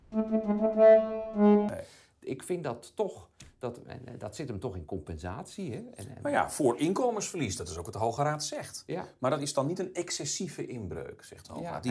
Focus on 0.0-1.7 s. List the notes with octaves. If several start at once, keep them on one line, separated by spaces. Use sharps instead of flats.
A3
A3
G#3
A3
A3
G#3